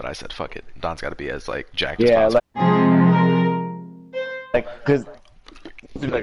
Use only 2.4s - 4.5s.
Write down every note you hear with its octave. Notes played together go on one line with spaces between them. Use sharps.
C3 F3 G#3 G#4
A#4
C5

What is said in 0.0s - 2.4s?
I said, fuck it, Don's got to be as like jacked as yeah, possible.